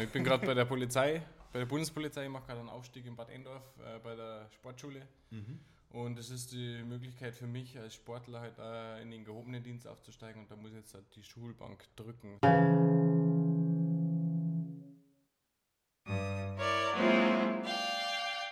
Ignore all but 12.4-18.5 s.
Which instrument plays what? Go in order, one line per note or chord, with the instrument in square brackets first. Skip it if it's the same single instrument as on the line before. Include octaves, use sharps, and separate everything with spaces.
[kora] C#3 [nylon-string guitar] E3 F3 F5
[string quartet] G2 D#6
E4 A#4 C#5 D5
F#3 G#3 A#3 C4 E4 F4
D5 F5 G5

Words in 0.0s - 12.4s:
Ich bin gerade bei der Polizei, bei der Bundespolizei, ich mache gerade einen Aufstieg in Bad Endorf äh, bei der Sportschule. Und es ist die Möglichkeit für mich als Sportler halt äh, in den gehobenen Dienst aufzusteigen und da muss ich jetzt halt die Schulbank drücken.